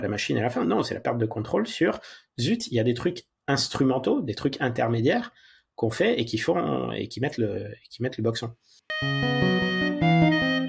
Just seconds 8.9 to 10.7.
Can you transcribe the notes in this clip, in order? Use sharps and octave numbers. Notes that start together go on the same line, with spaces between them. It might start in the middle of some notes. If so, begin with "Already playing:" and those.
Already playing: D#5
C#3
B3
F#3
F#3
D4
E3 F5
D#4
D#5
C4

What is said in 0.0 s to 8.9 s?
la machine à la fin. Non, c'est la perte de contrôle sur zut, il y a des trucs instrumentaux, des trucs intermédiaires qu'on fait et qui font et qui mettent le qui mettent le boxon.